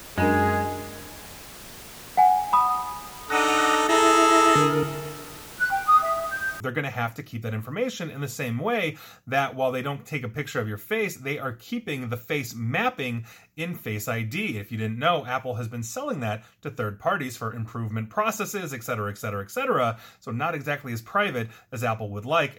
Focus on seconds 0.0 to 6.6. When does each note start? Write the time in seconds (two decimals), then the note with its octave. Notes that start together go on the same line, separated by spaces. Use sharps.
0.18 F#2 G#3 C#4 D4 G#4 A#4
2.17 F#5 G#5
2.53 B5 D#6
3.30 D4 D#4 A4 F#5 A#5 D#6
3.89 E4 G#4 A4 A#5
4.55 D3 A#4
5.59 F#6
5.71 G5
5.87 D#6
6.03 E5
6.31 G6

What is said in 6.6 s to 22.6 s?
They're going to have to keep that information in the same way that while they don't take a picture of your face, they are keeping the face mapping in Face ID. If you didn't know, Apple has been selling that to third parties for improvement processes, et cetera, et cetera, et cetera. So not exactly as private as Apple would like.